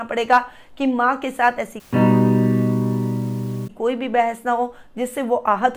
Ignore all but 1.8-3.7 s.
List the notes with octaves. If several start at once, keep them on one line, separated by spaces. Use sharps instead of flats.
B2 G3 D#4